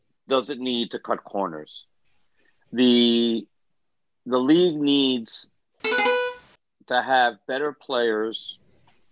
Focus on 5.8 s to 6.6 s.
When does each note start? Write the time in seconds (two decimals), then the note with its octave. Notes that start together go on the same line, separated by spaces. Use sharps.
5.84 A4
5.91 B4
5.98 G#4
6.05 B4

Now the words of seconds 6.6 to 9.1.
to have better players